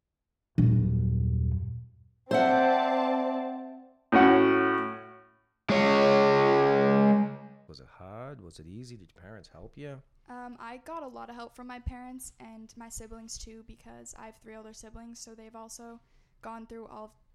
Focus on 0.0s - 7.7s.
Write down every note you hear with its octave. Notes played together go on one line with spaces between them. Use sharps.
D#1 F#2
C4 C5 D5 E5 F#5 A5
A2 C#4 F#4 F#5
G#3 C#5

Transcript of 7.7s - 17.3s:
Was it hard? Was it easy? Did your parents help you? Um, I got a lot of help from my parents and my siblings too because I have three older siblings, so they've also gone through all of